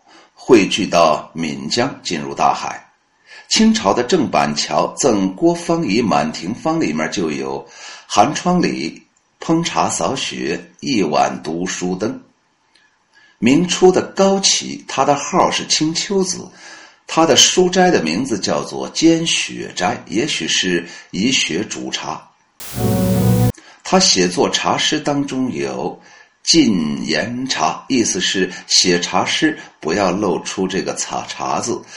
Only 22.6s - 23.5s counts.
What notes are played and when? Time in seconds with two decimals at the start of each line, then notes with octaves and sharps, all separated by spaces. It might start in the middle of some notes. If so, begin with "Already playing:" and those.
22.73 C2 F#2 A2 F#3 A3 B3
23.11 F#1 B1 A#2 D#3 B3